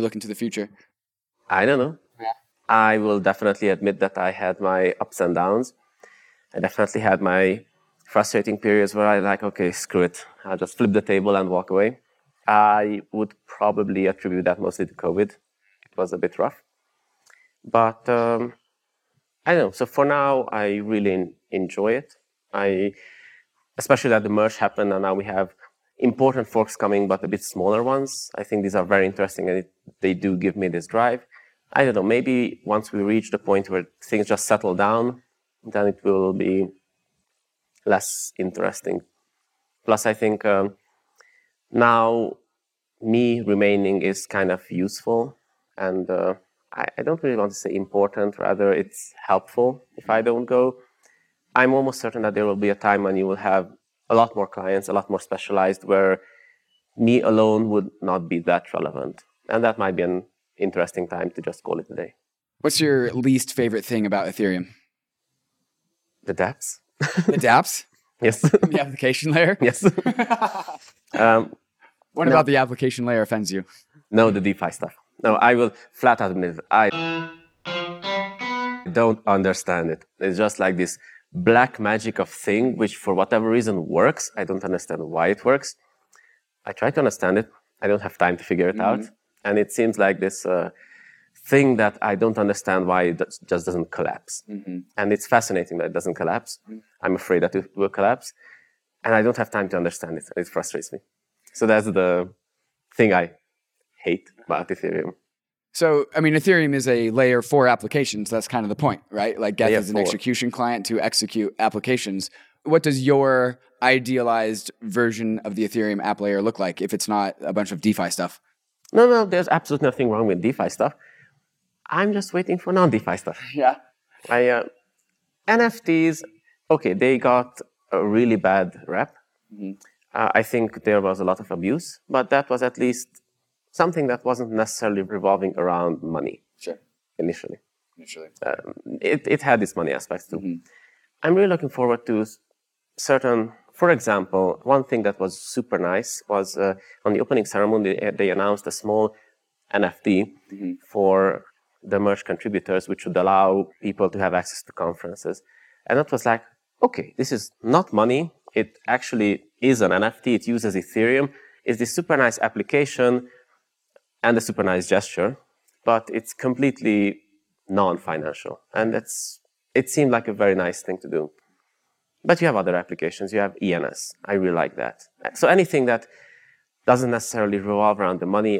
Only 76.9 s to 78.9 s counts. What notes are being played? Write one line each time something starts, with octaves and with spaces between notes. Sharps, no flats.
E3
F3
G3
B3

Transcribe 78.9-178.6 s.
don't understand it. It's just like this black magic of thing, which for whatever reason works. I don't understand why it works. I try to understand it. I don't have time to figure it mm-hmm. out. And it seems like this uh, thing that I don't understand why it just doesn't collapse. Mm-hmm. And it's fascinating that it doesn't collapse. Mm-hmm. I'm afraid that it will collapse. And I don't have time to understand it. It frustrates me. So that's the thing I hate about Ethereum. So, I mean, Ethereum is a layer for applications. That's kind of the point, right? Like Geth is an four. execution client to execute applications. What does your idealized version of the Ethereum app layer look like if it's not a bunch of DeFi stuff? No, no, there's absolutely nothing wrong with DeFi stuff. I'm just waiting for non-DeFi stuff. Yeah. I, uh, NFTs, okay, they got a really bad rep. Mm-hmm. Uh, I think there was a lot of abuse, but that was at least something that wasn't necessarily revolving around money. Sure. Initially. Initially. Um, it, it had its money aspects too. Mm-hmm. I'm really looking forward to certain, for example, one thing that was super nice was uh, on the opening ceremony, they, they announced a small NFT mm-hmm. for the merge contributors, which would allow people to have access to conferences. And that was like, okay, this is not money. It actually is an NFT. It uses Ethereum. It's this super nice application and a super nice gesture, but it's completely non-financial. And that's, it seemed like a very nice thing to do. But you have other applications. You have ENS. I really like that. So anything that doesn't necessarily revolve around the money,